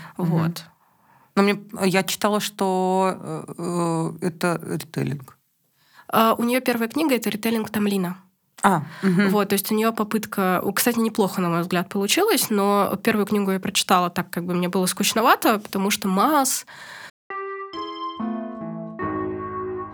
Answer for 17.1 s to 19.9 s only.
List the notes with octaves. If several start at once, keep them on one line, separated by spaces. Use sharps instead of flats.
G4
E4 G#4 C6
A3 B3 F4
E3
G#1 F2 G#2 F#4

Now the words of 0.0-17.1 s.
Вот. Но мне я читала, что э, э это ритейлинг. А, у нее первая книга это ритейлинг Тамлина. А, угу. Вот, то есть у нее попытка, кстати, неплохо, на мой взгляд, получилась, но первую книгу я прочитала так, как бы мне было скучновато, потому что Маас